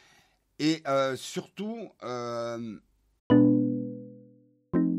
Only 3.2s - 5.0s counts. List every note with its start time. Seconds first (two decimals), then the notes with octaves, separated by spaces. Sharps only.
3.30 B2 G#3 B3 D4 B4
4.74 F3 A3 C4 D#4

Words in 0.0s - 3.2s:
Et euh, surtout, euh,